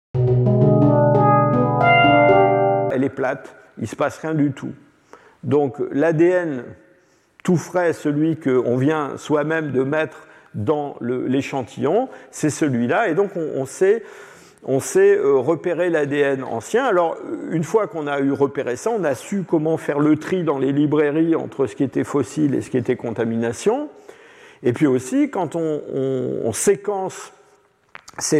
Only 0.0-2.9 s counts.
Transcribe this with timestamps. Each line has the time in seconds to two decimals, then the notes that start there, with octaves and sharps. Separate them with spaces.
0.15 B2
0.27 B2
0.46 G#3
0.61 D3
0.82 D4
1.15 G#4
1.53 B3
1.81 F5
2.04 D4
2.29 G4